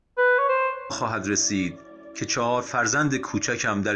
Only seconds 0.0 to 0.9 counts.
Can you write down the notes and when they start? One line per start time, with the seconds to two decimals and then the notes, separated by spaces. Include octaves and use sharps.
0.17 B4
0.39 C#5
0.49 C5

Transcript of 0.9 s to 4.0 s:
خواهد رسید که چهار فرزند کوچکم در